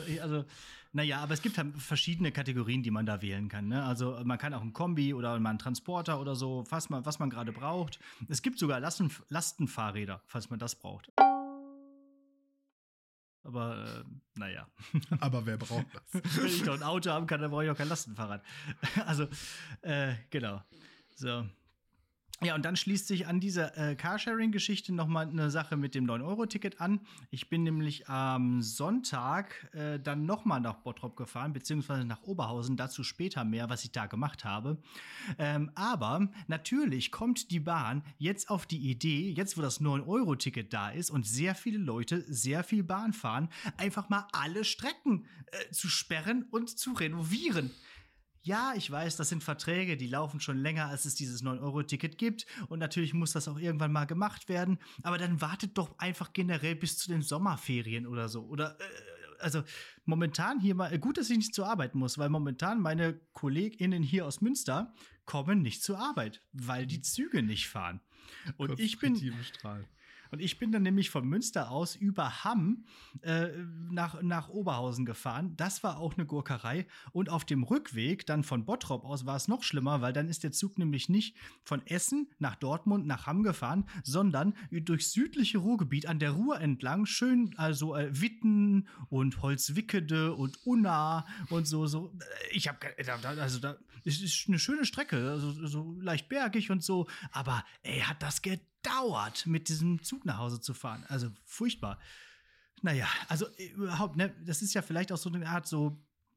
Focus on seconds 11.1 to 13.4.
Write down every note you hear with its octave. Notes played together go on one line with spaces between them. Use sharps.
C#4 G5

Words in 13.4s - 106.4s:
Aber äh, naja. aber wer braucht das? Wenn ich doch ein Auto haben kann, dann brauche ich auch kein Lastenfahrrad. also, äh, genau. So. Ja, und dann schließt sich an dieser äh, Carsharing-Geschichte nochmal eine Sache mit dem 9-Euro-Ticket an. Ich bin nämlich am Sonntag äh, dann nochmal nach Bottrop gefahren, beziehungsweise nach Oberhausen, dazu später mehr, was ich da gemacht habe. Ähm, aber natürlich kommt die Bahn jetzt auf die Idee, jetzt wo das 9-Euro-Ticket da ist und sehr viele Leute sehr viel Bahn fahren, einfach mal alle Strecken äh, zu sperren und zu renovieren. Ja, ich weiß, das sind Verträge, die laufen schon länger, als es dieses 9-Euro-Ticket gibt. Und natürlich muss das auch irgendwann mal gemacht werden. Aber dann wartet doch einfach generell bis zu den Sommerferien oder so. Oder, äh, also momentan hier mal, gut, dass ich nicht zur Arbeit muss, weil momentan meine KollegInnen hier aus Münster kommen nicht zur Arbeit, weil die Züge nicht fahren. Und ich bin. Strahl. Und ich bin dann nämlich von Münster aus über Hamm äh, nach, nach Oberhausen gefahren. Das war auch eine Gurkerei. Und auf dem Rückweg, dann von Bottrop aus, war es noch schlimmer, weil dann ist der Zug nämlich nicht von Essen nach Dortmund nach Hamm gefahren, sondern durch südliche Ruhrgebiet an der Ruhr entlang, schön also äh, Witten und Holzwickede und Unna und so so. Ich habe also da es ist eine schöne Strecke, also so leicht bergig und so, aber ey, hat das gedauert dauert, mit diesem Zug nach Hause zu fahren. Also furchtbar. Naja, also äh, überhaupt, ne, das ist ja vielleicht auch so eine Art, so,